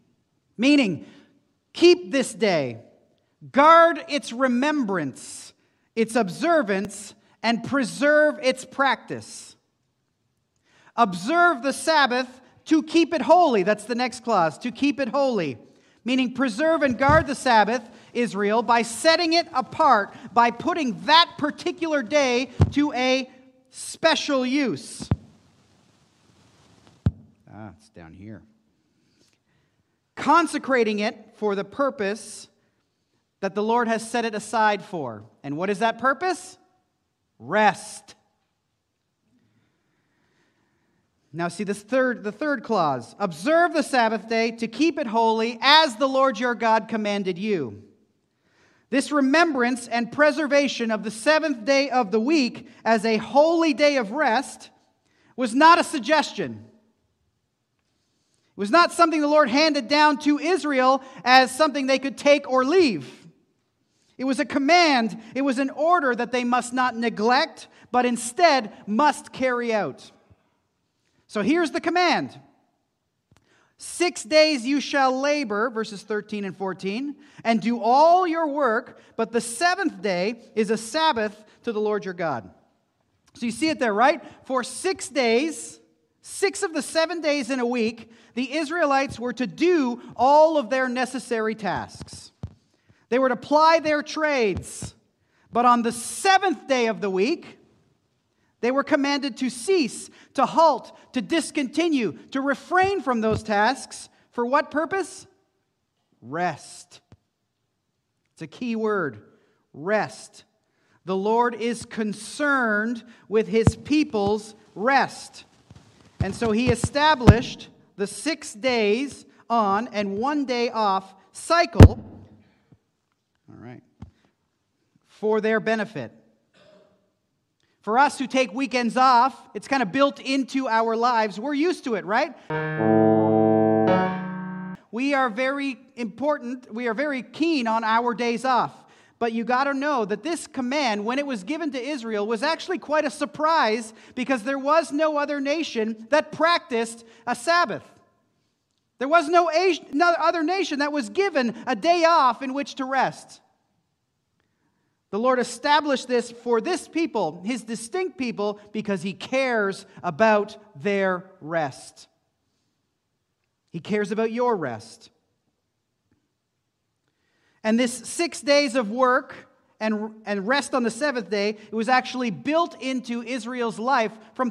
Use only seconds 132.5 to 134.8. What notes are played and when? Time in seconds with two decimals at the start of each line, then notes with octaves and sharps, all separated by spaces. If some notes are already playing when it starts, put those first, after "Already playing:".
Already playing: D#3
132.78 A2
133.16 A2
133.87 F#3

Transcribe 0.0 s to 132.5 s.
Meaning, keep this day, guard its remembrance its observance, and preserve its practice. Observe the Sabbath to keep it holy. That's the next clause, to keep it holy. Meaning, preserve and guard the Sabbath, Israel, by setting it apart, by putting that particular day to a special use. Ah, it's down here. Consecrating it for the purpose that the Lord has set it aside for. And what is that purpose? Rest. Now see this third the third clause. Observe the Sabbath day to keep it holy as the Lord your God commanded you. This remembrance and preservation of the seventh day of the week as a holy day of rest was not a suggestion. It was not something the Lord handed down to Israel as something they could take or leave. It was a command, it was an order that they must not neglect, but instead must carry out. So here's the command Six days you shall labor, verses 13 and 14, and do all your work, but the seventh day is a Sabbath to the Lord your God. So you see it there, right? For six days, six of the seven days in a week, the Israelites were to do all of their necessary tasks. They were to ply their trades. But on the seventh day of the week, they were commanded to cease, to halt, to discontinue, to refrain from those tasks. For what purpose? Rest. It's a key word rest. The Lord is concerned with his people's rest. And so he established the six days on and one day off cycle. All right. For their benefit. For us who take weekends off, it's kind of built into our lives. We're used to it, right?